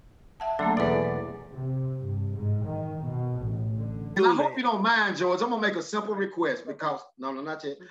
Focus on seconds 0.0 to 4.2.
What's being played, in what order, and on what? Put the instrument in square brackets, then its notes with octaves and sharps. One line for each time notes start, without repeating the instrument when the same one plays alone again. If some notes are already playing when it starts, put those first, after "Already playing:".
[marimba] E5 F#5 A5
[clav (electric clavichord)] D3 [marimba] F#3 A3 A#3
[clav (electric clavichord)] E2 D5 [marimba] B2 A4 B4
[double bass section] C3
G2
G#2
D#3
B2
A1
D3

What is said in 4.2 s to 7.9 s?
And I hope you don't mind, George. I'm gonna make a simple request because no, no, not yet.